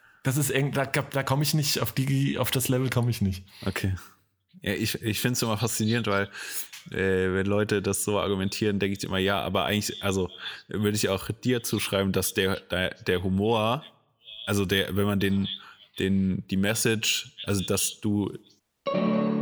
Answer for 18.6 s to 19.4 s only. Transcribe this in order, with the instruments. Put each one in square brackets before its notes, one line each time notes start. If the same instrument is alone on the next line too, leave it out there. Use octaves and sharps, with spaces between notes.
[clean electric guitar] C#5
D3 F#3 A3 D5
C#5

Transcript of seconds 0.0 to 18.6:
das ist irgend, da, da komme ich nicht, auf die, auf das Level komme ich nicht. Okay. Ja, ich, ich finde es immer faszinierend, weil äh, wenn Leute das so argumentieren, denke ich immer, ja, aber eigentlich, also würde ich auch dir zuschreiben, dass der, der, der Humor, also der, wenn man den, den, die Message, also dass du